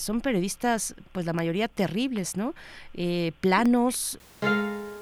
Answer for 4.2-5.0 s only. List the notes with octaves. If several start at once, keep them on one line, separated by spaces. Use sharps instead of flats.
G#3 A4 A#4 F5